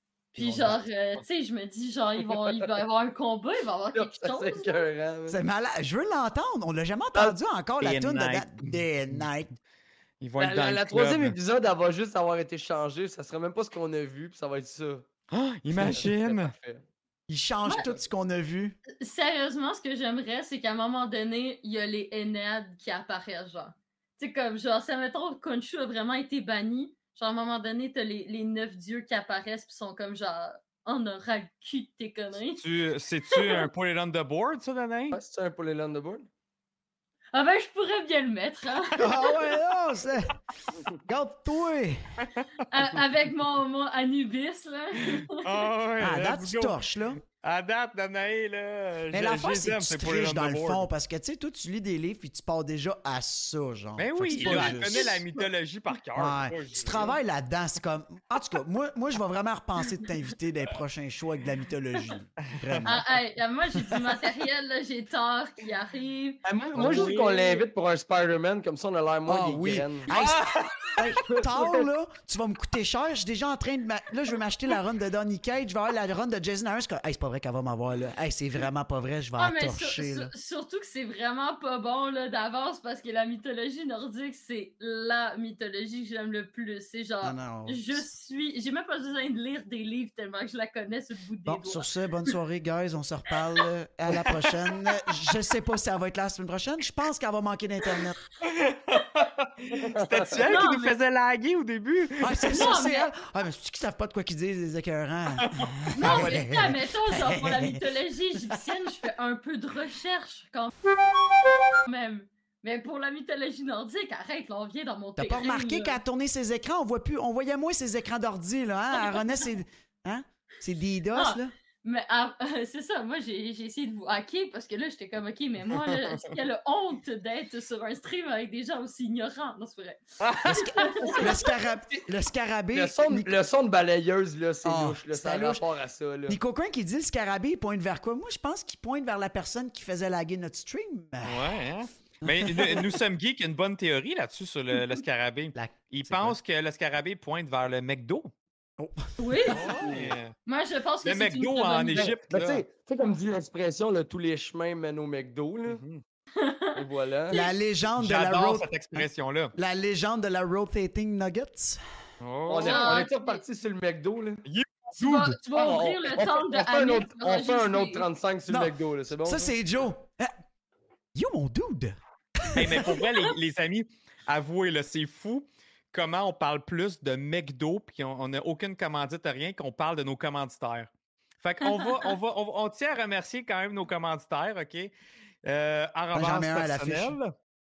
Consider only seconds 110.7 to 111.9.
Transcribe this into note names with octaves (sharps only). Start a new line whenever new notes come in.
G4
G5
C#6
G5
C5
G5
F6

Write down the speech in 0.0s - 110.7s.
Puis genre, euh, tu sais, je me dis, genre, ils vont, il va y avoir un combat, il va y avoir quelque chose. C'est malade. Je veux l'entendre. On l'a jamais entendu encore, la tune de Day and Night. Ils vont être la, la troisième épisode, elle va juste avoir été changée. Ça serait même pas ce qu'on a vu, puis ça va être ça. Oh, imagine! Ils changent tout ce qu'on a vu. Sérieusement, ce que j'aimerais, c'est qu'à un moment donné, il y a les Enad qui apparaissent, genre. Tu sais, comme, genre, si, mettons, Khonshu a vraiment été banni, Genre, à un moment donné, t'as les, les neuf dieux qui apparaissent puis sont comme genre, on aura le cul de tes conneries. C'est-tu un pull it on the board, ça, Danae? Ouais, c'est un pull it on the board? Ah ben, je pourrais bien le mettre. Hein? ah ouais, non, c'est... Garde-toi! avec mon, mon Anubis, là. ah ouais, ah, là, tu torches, là. À date, Danae, là. Mais la fois, c'est que tu triches dans le fond parce que, tu sais, toi, tu lis des livres et tu pars déjà à ça, genre. Mais ben oui, là, elle connaît la mythologie par cœur. Ouais. Tu travailles là-dedans, c'est comme. En tout cas, moi, moi je vais vraiment repenser de t'inviter des prochains shows avec de la mythologie. Vraiment. Ah, moi, j'ai du matériel, là, j'ai Thor qui arrive. Ah, moi, moi je dis qu'on l'invite pour un Spider-Man, comme ça, on a l'air moins ah, des oui. Hey, Thor, là, tu vas me coûter cher. Je suis déjà en train de. Là, je vais m'acheter la run de Donny Cage. Je vais avoir la run de Jason Harris. Hey, c'est pas vrai qu'elle va m'avoir, là. Hey, c'est vraiment pas vrai. Je vais ah, torcher, là. surtout que c'est vraiment pas bon, là, d'avance parce que la mythologie nordique, c'est la mythologie que j'aime le plus. C'est genre. Je suis. J'ai même pas besoin de lire des livres tellement que je la connais sur le bout des bon, doigts. Sur ce, bonne soirée, guys. On se reparle à la prochaine. je sais pas si ça va être la semaine prochaine. Je pense qu'elle va manquer d'Internet. C'était elle qui nous faisait laguer au début? Ah, c'est ça, c'est elle. Ah, mais c'est qui savent pas de quoi qu'ils disent, les écœurants? non, mais mettons, genre, pour la mythologie égyptienne, je fais un peu de recherche quand